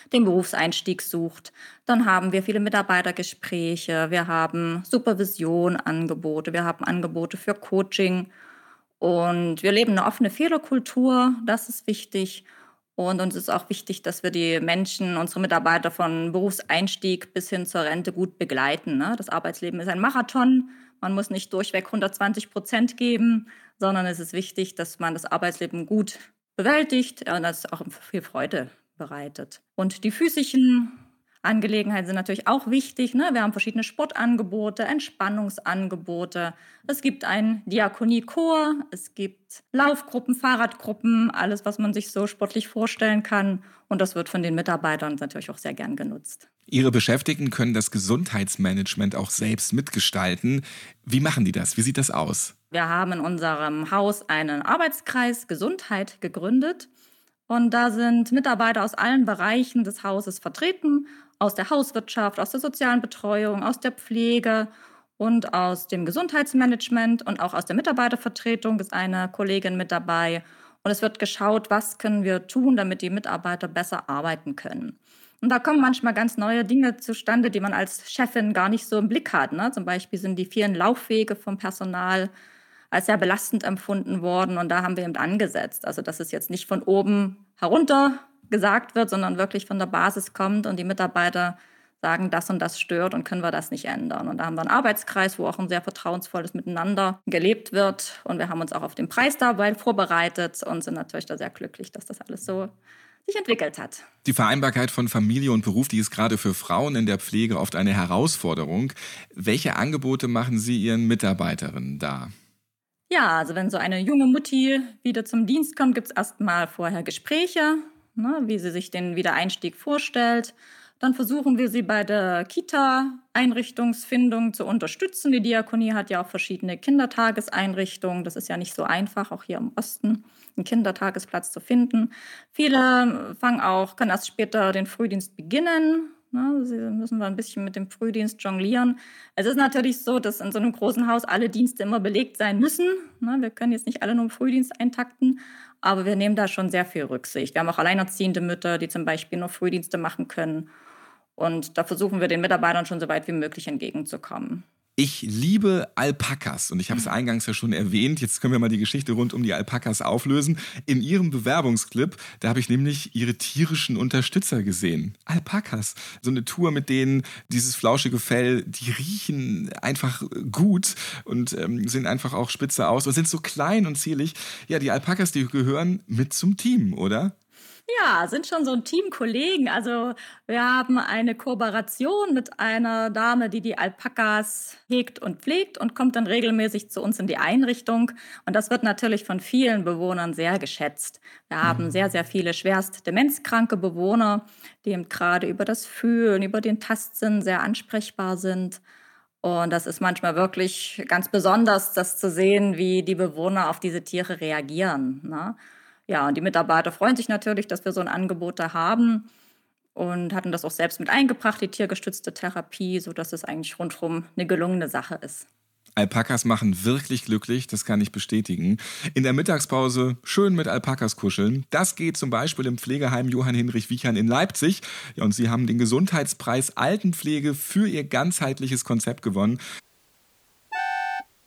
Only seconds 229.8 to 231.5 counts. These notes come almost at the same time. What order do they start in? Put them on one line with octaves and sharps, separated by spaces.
A5 F#5 G5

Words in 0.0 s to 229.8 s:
den Berufseinstieg sucht. Dann haben wir viele Mitarbeitergespräche, wir haben Supervision-Angebote, wir haben Angebote für Coaching und wir leben eine offene Fehlerkultur, das ist wichtig. Und uns ist auch wichtig, dass wir die Menschen, unsere Mitarbeiter von Berufseinstieg bis hin zur Rente gut begleiten. Ne? Das Arbeitsleben ist ein Marathon. Man muss nicht durchweg 120 Prozent geben, sondern es ist wichtig, dass man das Arbeitsleben gut bewältigt und das auch viel Freude bereitet. Und die physischen Angelegenheiten sind natürlich auch wichtig. Ne? Wir haben verschiedene Sportangebote, Entspannungsangebote. Es gibt einen Diakoniechor, es gibt Laufgruppen, Fahrradgruppen, alles, was man sich so sportlich vorstellen kann. Und das wird von den Mitarbeitern natürlich auch sehr gern genutzt. Ihre Beschäftigten können das Gesundheitsmanagement auch selbst mitgestalten. Wie machen die das? Wie sieht das aus? Wir haben in unserem Haus einen Arbeitskreis Gesundheit gegründet. Und da sind Mitarbeiter aus allen Bereichen des Hauses vertreten aus der Hauswirtschaft, aus der sozialen Betreuung, aus der Pflege und aus dem Gesundheitsmanagement und auch aus der Mitarbeitervertretung ist eine Kollegin mit dabei. Und es wird geschaut, was können wir tun, damit die Mitarbeiter besser arbeiten können. Und da kommen manchmal ganz neue Dinge zustande, die man als Chefin gar nicht so im Blick hat. Ne? Zum Beispiel sind die vielen Laufwege vom Personal als sehr belastend empfunden worden und da haben wir eben angesetzt. Also das ist jetzt nicht von oben herunter gesagt wird, sondern wirklich von der Basis kommt und die Mitarbeiter sagen, das und das stört und können wir das nicht ändern. Und da haben wir einen Arbeitskreis, wo auch ein sehr vertrauensvolles Miteinander gelebt wird. Und wir haben uns auch auf den Preis dabei vorbereitet und sind natürlich da sehr glücklich, dass das alles so sich entwickelt hat. Die Vereinbarkeit von Familie und Beruf, die ist gerade für Frauen in der Pflege oft eine Herausforderung. Welche Angebote machen Sie Ihren Mitarbeiterinnen da? Ja, also wenn so eine junge Mutti wieder zum Dienst kommt, gibt es erstmal vorher Gespräche ne, wie sie sich den Wiedereinstieg vorstellt. Dann versuchen wir sie bei der Kita-Einrichtungsfindung zu unterstützen. Die Diakonie hat ja auch verschiedene Kindertageseinrichtungen. Das ist ja nicht so einfach, auch hier im Osten einen Kindertagesplatz zu finden. Viele fangen auch, können erst später den Frühdienst beginnen. Ne, sie müssen wir ein bisschen mit dem Frühdienst jonglieren. Es ist natürlich so, dass in so einem großen Haus alle Dienste immer belegt sein müssen. Ne, wir können jetzt nicht alle nur im Frühdienst eintakten. Aber wir nehmen da schon sehr viel Rücksicht. Wir haben auch alleinerziehende Mütter, die zum Beispiel nur Frühdienste machen können. Und da versuchen wir den Mitarbeitern schon so weit wie möglich entgegenzukommen. Ich liebe Alpakas und ich habe es eingangs ja schon erwähnt. Jetzt können wir mal die Geschichte rund um die Alpakas auflösen. In Ihrem Bewerbungsclip, da habe ich nämlich Ihre tierischen Unterstützer gesehen. Alpakas. So eine Tour mit denen, dieses flauschige Fell, die riechen einfach gut und ähm, sehen einfach auch spitze aus und sind so klein und zierlich. Ja, die Alpakas, die gehören mit zum Team, oder? Ja, sind schon so ein Team Kollegen. Also wir haben eine Kooperation mit einer Dame, die die Alpakas hegt und pflegt und kommt dann regelmäßig zu uns in die Einrichtung. Und das wird natürlich von vielen Bewohnern sehr geschätzt. Wir haben mhm. sehr, sehr viele schwerst demenzkranke Bewohner, die eben gerade über das Fühlen, über den Tastsinn sehr ansprechbar sind. Und das ist manchmal wirklich ganz besonders, das zu sehen, wie die Bewohner auf diese Tiere reagieren. Ne? Ja, und die Mitarbeiter freuen sich natürlich, dass wir so ein Angebot da haben und hatten das auch selbst mit eingebracht, die tiergestützte Therapie, sodass es eigentlich rundherum eine gelungene Sache ist. Alpakas machen wirklich glücklich, das kann ich bestätigen. In der Mittagspause schön mit Alpakas kuscheln. Das geht zum Beispiel im Pflegeheim Johann Hinrich Wiechern in Leipzig. Ja, und Sie haben den Gesundheitspreis Altenpflege für Ihr ganzheitliches Konzept gewonnen.